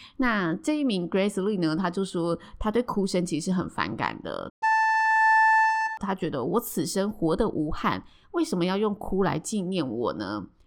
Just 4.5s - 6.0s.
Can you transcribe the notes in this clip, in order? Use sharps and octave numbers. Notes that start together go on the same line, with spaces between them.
A5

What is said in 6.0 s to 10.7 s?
他觉得我此生活得无憾，为什么要用哭来纪念我呢？